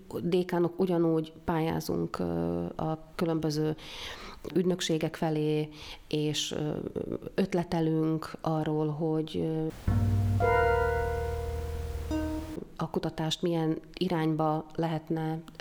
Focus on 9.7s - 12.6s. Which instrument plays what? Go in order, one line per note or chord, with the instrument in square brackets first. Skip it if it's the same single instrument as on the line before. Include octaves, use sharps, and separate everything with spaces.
[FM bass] A#1 [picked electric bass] G2 A#3
[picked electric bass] D#1 [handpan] A#4 B4 F5
[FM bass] D#4